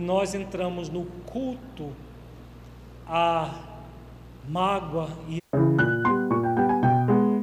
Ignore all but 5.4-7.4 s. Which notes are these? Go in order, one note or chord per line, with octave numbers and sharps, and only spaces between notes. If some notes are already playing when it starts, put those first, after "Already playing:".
C#3 E3
A#2 F#6
G3 B3 C6
A#2 C#6
G5
G3 B3 G5
G#5
B2 G5
G#3 B3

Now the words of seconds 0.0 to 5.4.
nós entramos no culto à mágoa e